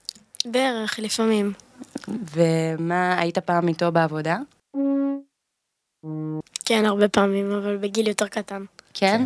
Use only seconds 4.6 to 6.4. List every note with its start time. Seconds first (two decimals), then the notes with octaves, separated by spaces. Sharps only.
4.74 C#4
6.04 D#3